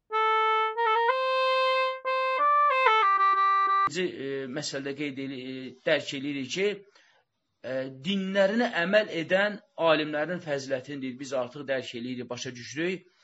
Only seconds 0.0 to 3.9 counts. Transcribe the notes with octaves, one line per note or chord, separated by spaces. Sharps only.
A4
A#4
A4
A#4
C5
C5
D5
C5
A4
G4
G4
G4
G4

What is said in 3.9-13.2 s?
E, meselede qeyd dinlərinə əməl edən alimlərin fəzilətini deyir, biz artıq dərk eləyirik, başa düşürük